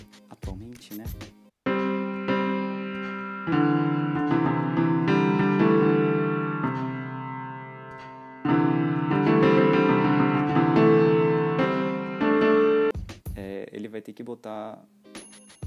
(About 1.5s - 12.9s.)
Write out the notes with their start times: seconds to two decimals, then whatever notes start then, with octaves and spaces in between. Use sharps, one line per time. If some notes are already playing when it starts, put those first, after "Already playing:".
1.66 G3 C4
2.28 G3 C4
3.47 E3
3.52 D3
4.15 D3
4.31 C3 E3
4.46 C3 E3
4.77 C3 E3
5.08 D3 G3
5.39 D3 G3
5.59 E3 A3
5.81 D3
6.63 C3
8.45 D3
8.49 C3 E3
9.10 D3 G3
9.26 E3 A3
9.43 G3 C4
9.57 G3 C4
9.73 D3 G3
9.89 C3
10.04 D3
10.20 C3
10.35 D3
10.49 D3
10.55 C3 E3
10.76 E3 A3
11.59 G3 C4
12.21 A3 D4
12.41 A3 D4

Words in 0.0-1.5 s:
atualmente, né?